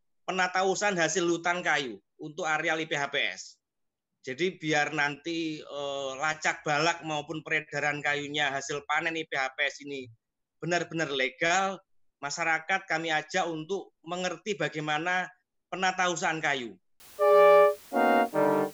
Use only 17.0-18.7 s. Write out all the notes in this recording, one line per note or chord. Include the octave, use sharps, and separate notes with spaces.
G#4 D5
A#3 B3 C#4 D#4 F#4 F5
D3 D#3 G3